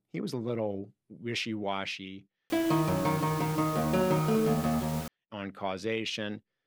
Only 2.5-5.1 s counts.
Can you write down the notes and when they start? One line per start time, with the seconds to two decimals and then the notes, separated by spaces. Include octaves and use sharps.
2.52 E4
2.70 D#3
2.88 F#2
3.05 D#3
3.22 D#3
3.40 D#3
3.58 D#3
3.75 D#2
3.93 F#3
4.11 D#3
4.28 A3
4.46 D#2
4.64 D#2
4.82 D#2